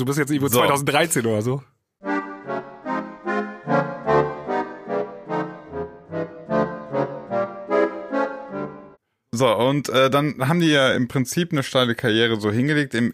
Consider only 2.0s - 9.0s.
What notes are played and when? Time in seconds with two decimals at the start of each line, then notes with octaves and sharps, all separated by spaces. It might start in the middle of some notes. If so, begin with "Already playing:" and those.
2.03 G3 A#3 D4 G4
2.44 C#3 F#3 A3 C#4
2.84 F3 G#3 C4 D#4
3.26 G#3 C4 F4
3.66 D3 F3 A#3 C#4
4.06 D2 D3 F3 A3 C4
4.46 G3 B3 D#4
4.87 C#3 E3 G3 A#3
5.28 D3 F3 A3 C4 D#4
5.68 E2 C#3 F3
6.08 G2 E3 G#3
6.48 D2 D3 F3 A3
6.89 D2 C#3 F#3
7.29 A#2 G3 A#3
7.69 G3 C4 E4 G#4
8.10 F3 A3 C#4
8.50 D2 D3 G3